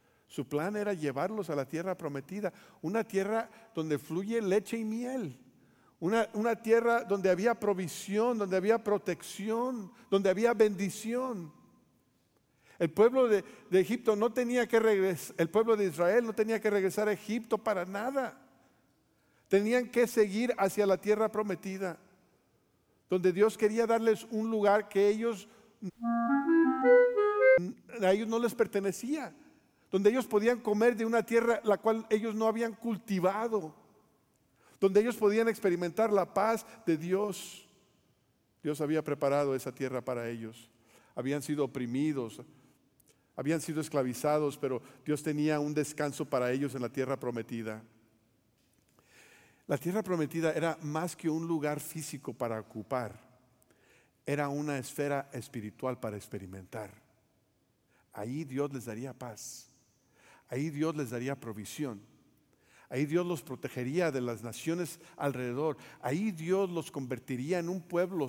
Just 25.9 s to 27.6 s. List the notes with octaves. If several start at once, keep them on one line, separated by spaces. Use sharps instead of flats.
A#3
C#4
E4
C4
B4
G#4
C5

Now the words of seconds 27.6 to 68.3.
a ellos no les pertenecía, donde ellos podían comer de una tierra la cual ellos no habían cultivado, donde ellos podían experimentar la paz de Dios. Dios había preparado esa tierra para ellos. Habían sido oprimidos, habían sido esclavizados, pero Dios tenía un descanso para ellos en la tierra prometida. La tierra prometida era más que un lugar físico para ocupar, era una esfera espiritual para experimentar. Ahí Dios les daría paz, ahí Dios les daría provisión, ahí Dios los protegería de las naciones alrededor, ahí Dios los convertiría en un pueblo